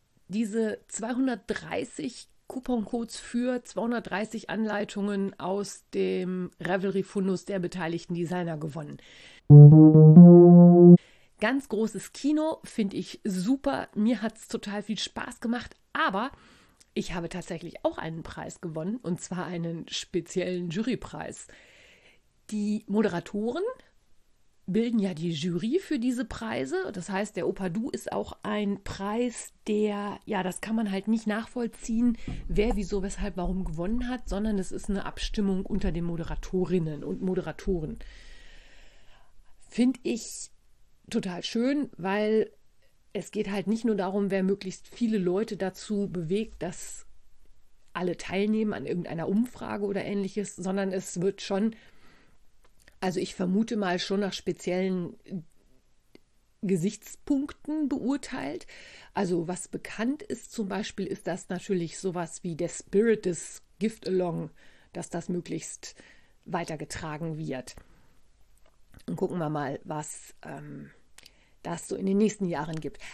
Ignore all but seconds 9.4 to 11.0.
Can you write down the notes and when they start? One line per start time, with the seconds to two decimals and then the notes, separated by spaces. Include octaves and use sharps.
9.50 D3
9.72 D#3
9.94 D#3
10.16 F3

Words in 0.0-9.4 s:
diese 230 Couponcodes für 230 Anleitungen aus dem Revelry-Fundus der beteiligten Designer gewonnen.